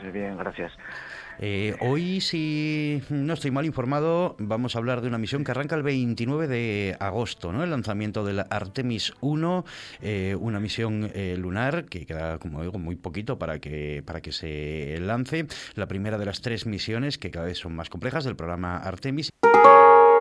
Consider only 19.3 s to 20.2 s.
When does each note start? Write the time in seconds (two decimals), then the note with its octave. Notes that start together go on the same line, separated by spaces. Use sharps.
19.43 A#4
19.54 G#4
19.64 C#5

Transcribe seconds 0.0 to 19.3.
Bien, gracias. Eh, hoy, si no estoy mal informado, vamos a hablar de una misión que arranca el 29 de agosto, ¿no? El lanzamiento del Artemis 1, eh, una misión eh, lunar que queda, como digo, muy poquito para que, para que se lance. La primera de las tres misiones que cada vez son más complejas del programa Artemis